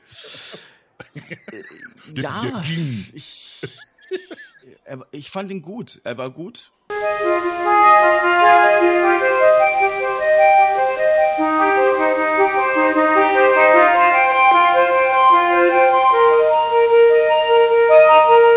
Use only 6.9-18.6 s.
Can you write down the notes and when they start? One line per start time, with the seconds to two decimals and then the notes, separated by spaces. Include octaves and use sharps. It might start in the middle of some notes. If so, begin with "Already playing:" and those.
Already playing: G#4
7.02 D#5
7.23 F4
7.42 F4
7.62 G#4
7.82 D#5
8.01 F4
8.21 F4
8.40 G#4
8.61 D#5
8.80 F4
9.00 G4
9.20 C5
9.40 D#5
9.59 G5
9.79 G4
9.99 C5
10.19 D#5
10.38 G5
10.58 G4
10.78 C5
10.98 D#5
11.17 G5
11.36 D#4
11.57 G4
11.76 C5
11.96 D#4
12.15 D#4
12.36 G4
12.55 C5
12.75 D#4
12.95 D#4
13.14 G4
13.35 C5
13.54 D#4
13.73 F4
13.93 C5
14.13 G5
14.33 C6
14.52 F4
14.72 C5
14.92 G5
15.12 C6
15.31 F4
15.51 C5
15.70 G5
15.91 C6
16.11 A#4
16.30 D#5
16.50 A#5
16.69 A#4
16.89 A#4
17.09 D#5
17.29 A#5
17.48 A#4
17.69 A#4
17.88 D#5
18.08 A#5
18.27 A#4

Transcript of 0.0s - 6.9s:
okay. ja, ich, ich fand ihn gut. Er war gut